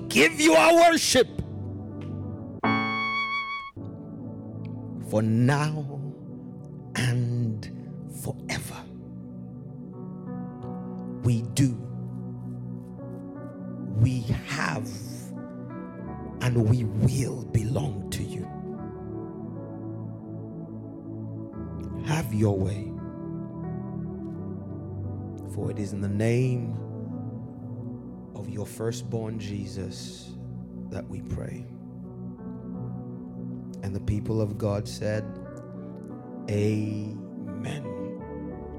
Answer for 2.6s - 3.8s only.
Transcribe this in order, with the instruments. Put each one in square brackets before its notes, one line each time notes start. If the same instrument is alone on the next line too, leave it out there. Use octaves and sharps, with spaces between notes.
[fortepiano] A2 C#3 [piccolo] C#6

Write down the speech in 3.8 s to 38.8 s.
for now and We do, we have, and we will belong to you. Have your way. For it is in the name of your firstborn Jesus that we pray. And the people of God said, Amen.